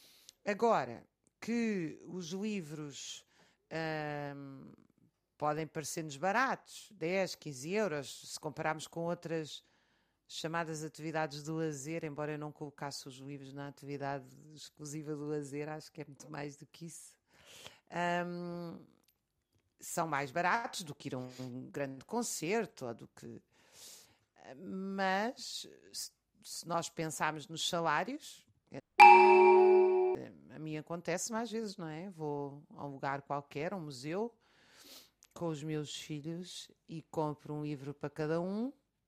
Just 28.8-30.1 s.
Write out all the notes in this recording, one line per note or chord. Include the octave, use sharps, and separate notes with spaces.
G#3 F#4 G#5 A#5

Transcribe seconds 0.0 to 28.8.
Agora, que os livros uh, podem parecer-nos baratos, 10, 15 euros, se compararmos com outras chamadas atividades do lazer, embora eu não colocasse os livros na atividade exclusiva do lazer, acho que é muito mais do que isso. Um, são mais baratos do que ir a um grande concerto ou do que mas se nós pensarmos nos salários,